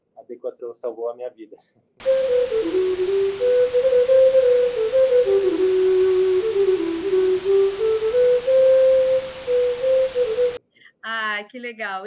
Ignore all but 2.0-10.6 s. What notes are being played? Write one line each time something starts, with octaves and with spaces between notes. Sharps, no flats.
C5
B4
A4
E4
F#4
F#4
G4
B4
B4
C5
B4
C5
C5
B4
A4
C5
B4
G4
F#4
E4
F#4
A4
G4
F#4
E4
G4
F#4
G4
A4
A4
B4
C5
B4
C5
B4
A4
B4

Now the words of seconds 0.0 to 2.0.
a D4 salvou a minha vida.